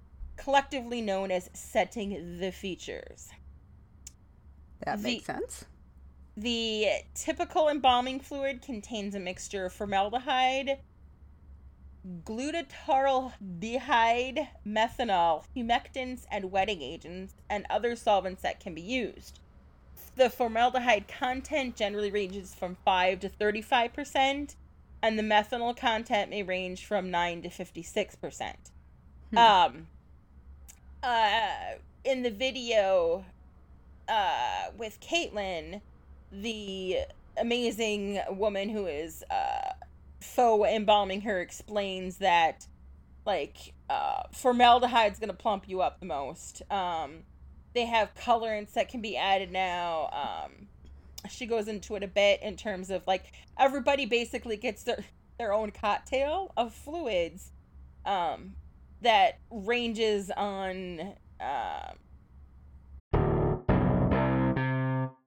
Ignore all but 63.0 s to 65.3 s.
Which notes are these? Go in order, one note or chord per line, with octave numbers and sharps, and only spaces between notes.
D1 E2
F1 B1 G#2 C#3
C2 C3
C3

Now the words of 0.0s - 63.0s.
collectively known as setting the features. That The- makes sense. The typical embalming fluid contains a mixture of formaldehyde, glutaraldehyde, methanol, humectants, and wetting agents, and other solvents that can be used. The formaldehyde content generally ranges from 5 to 35%, and the methanol content may range from 9 to 56%. Hmm. Um, uh, in the video uh, with Caitlin, the amazing woman who is uh, faux embalming her explains that like uh, formaldehyde's gonna plump you up the most. Um, they have colorants that can be added now. Um, she goes into it a bit in terms of like everybody basically gets their their own cocktail of fluids um, that ranges on um,